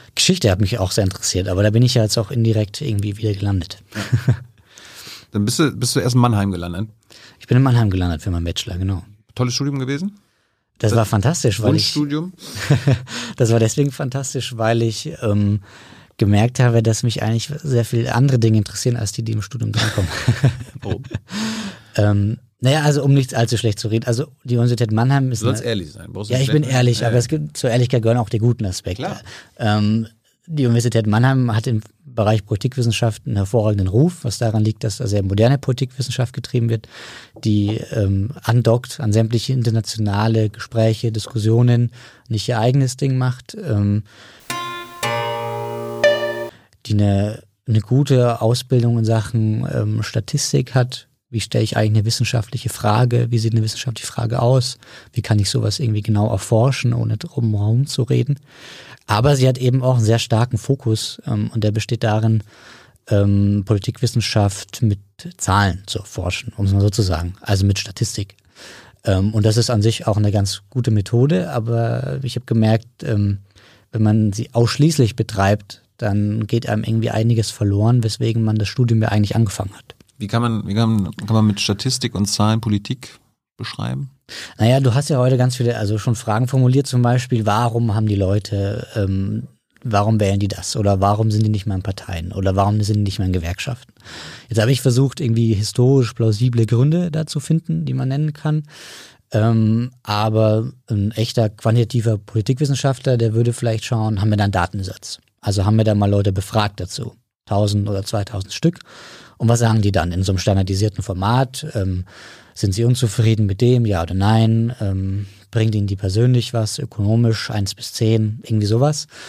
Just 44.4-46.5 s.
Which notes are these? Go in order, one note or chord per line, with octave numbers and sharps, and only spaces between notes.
F4
A#2 G#4
D5